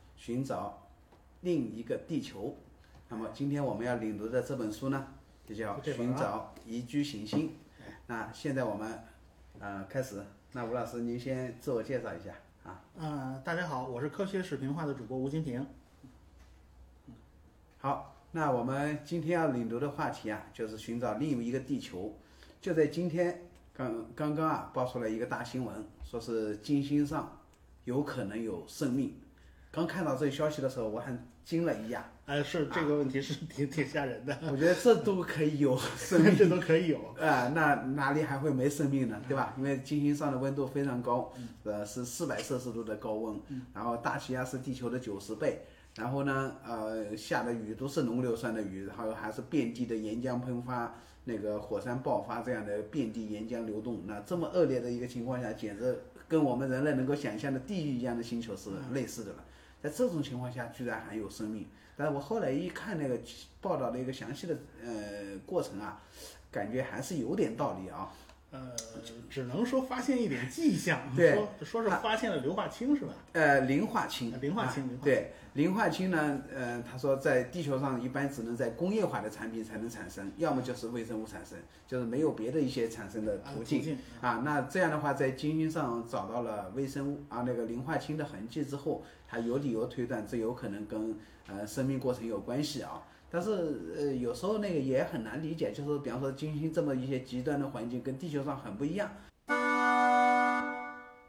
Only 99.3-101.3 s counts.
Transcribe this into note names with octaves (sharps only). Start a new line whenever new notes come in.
B3 D4 F#5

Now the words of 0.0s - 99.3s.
寻找另一个地球。那么今天我们要领读的这本书呢，就叫《寻找宜居行星》。那现在我们呃开始，那吴老师您先自我介绍一下。啊，嗯，大家好，我是科学视频化的主播吴金平。好，那我们今天要领读的话题啊，就是寻找另一个地球。就在今天刚刚刚啊，爆出来一个大新闻，说是金星上有可能有生命。刚看到这个消息的时候，我还惊了一下。哎，是这个问题是 挺挺吓人的。我觉得这都可以有生命， 这都可以有 啊，那哪里还会没生命呢？对吧？因为金星上的温度非常高，呃，是四百摄氏度的高温，然后大气压是地球的九十倍，然后呢，呃，下的雨都是浓硫酸的雨，然后还是遍地的岩浆喷发，那个火山爆发这样的遍地岩浆流动，那这么恶劣的一个情况下，简直跟我们人类能够想象的地狱一样的星球是类似的了。在这种情况下，居然还有生命，但是我后来一看那个报道的一个详细的呃过程啊，感觉还是有点道理啊。呃，只能说发现一点迹象，说说是发现了硫化氢是吧？呃，磷化氢，磷化氢，对，磷化氢呢，呃，他说在地球上一般只能在工业化的产品才能产生，要么就是微生物产生，就是没有别的一些产生的途径啊。那这样的话，在金星上找到了微生物啊那个磷化氢的痕迹之后，他有理由推断这有可能跟呃生命过程有关系啊。但是，呃，有时候那个也很难理解，就是比方说金星这么一些极端的环境，跟地球上很不一样。